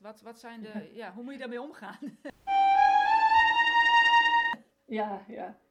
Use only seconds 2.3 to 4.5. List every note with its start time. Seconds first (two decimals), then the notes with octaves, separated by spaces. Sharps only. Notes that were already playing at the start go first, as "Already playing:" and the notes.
2.49 G5
2.77 G#5
3.05 A5
3.33 A#5